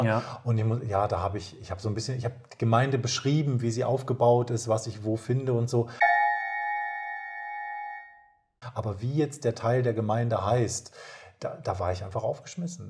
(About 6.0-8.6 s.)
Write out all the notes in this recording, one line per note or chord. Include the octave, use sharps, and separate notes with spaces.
F5 G5 G#5 A6 A#6 C#7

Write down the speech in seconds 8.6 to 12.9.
Aber wie jetzt der Teil der Gemeinde heißt, da, da, war ich einfach aufgeschmissen.